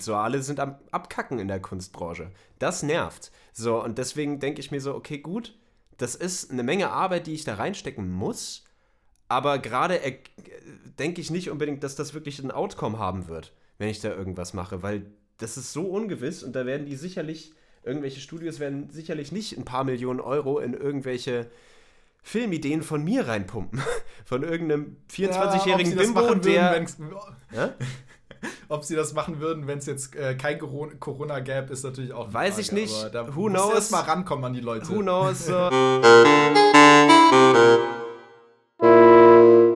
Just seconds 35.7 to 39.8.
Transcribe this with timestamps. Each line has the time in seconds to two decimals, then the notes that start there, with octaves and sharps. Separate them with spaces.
35.71 C3
36.03 A#2
36.24 D3
36.55 G#4
36.74 D3
37.09 E4
37.32 C3
37.54 A#2
38.82 A#2 E4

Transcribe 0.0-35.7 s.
So, alle sind am Abkacken in der Kunstbranche. Das nervt. So, und deswegen denke ich mir so, okay, gut, das ist eine Menge Arbeit, die ich da reinstecken muss, aber gerade denke ich nicht unbedingt, dass das wirklich ein Outcome haben wird, wenn ich da irgendwas mache, weil das ist so ungewiss und da werden die sicherlich, irgendwelche Studios werden sicherlich nicht ein paar Millionen Euro in irgendwelche Filmideen von mir reinpumpen. Von irgendeinem 24-jährigen Ja, ob sie das Bimbo, machen würden, der. wenn's- Ja? Ob sie das machen würden, wenn es jetzt äh, kein Corona- Corona gäbe, ist natürlich auch. Weiß ich nicht. Da Who knows? erst mal rankommen an die Leute. Who knows, so,